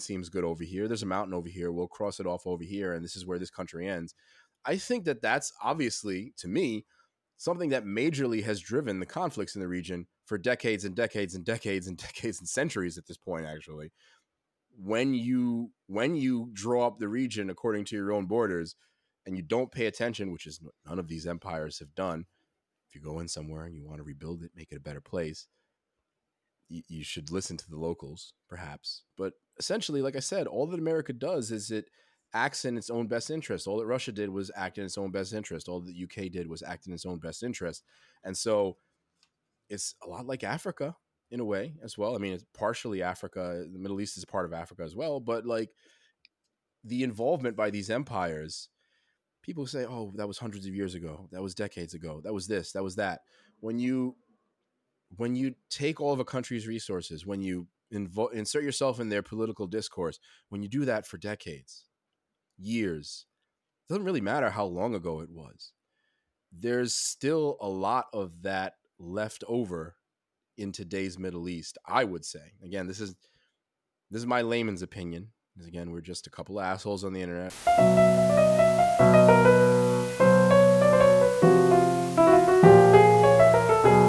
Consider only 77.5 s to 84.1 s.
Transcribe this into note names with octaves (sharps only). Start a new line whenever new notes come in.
F5
B2 F#3 E5
E5
E5
D5
D#5
E5
F5
B2 F#3 E5
D#5
A#4
B4
B2 F#3 C5
C#5
D5
C5
C#5
B4
C3 F3 F#4
F4
E4
F#4
F4
F#4
A#2 F3 G4
G#4
C#5
E5
A#4
A4
B2 F#3 G#4